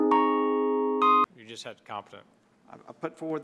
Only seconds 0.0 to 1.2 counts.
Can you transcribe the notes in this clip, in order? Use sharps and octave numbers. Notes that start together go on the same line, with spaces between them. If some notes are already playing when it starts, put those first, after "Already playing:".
Already playing: C4 D#4 G#4
A#5 C#6
C6 D#6